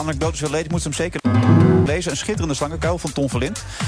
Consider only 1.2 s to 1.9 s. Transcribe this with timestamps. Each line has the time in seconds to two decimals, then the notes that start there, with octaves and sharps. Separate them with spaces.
1.24 G#2 B3
1.34 A2
1.43 G#2
1.49 E3
1.60 F#2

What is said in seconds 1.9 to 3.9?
lezen. Een schitterende slangenkuil van Tom Verlind.